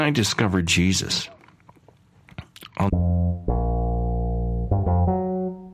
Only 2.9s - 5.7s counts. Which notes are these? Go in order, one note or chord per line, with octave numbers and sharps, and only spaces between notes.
F2
A#1
G2
F2
F#3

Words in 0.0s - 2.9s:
I discovered Jesus. I'll